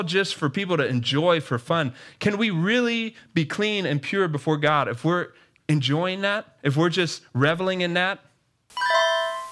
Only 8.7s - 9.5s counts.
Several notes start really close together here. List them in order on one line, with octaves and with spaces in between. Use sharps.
B5 G6 A6 E5 C6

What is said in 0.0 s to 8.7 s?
just for people to enjoy for fun. Can we really be clean and pure before God if we're enjoying that? If we're just reveling in that?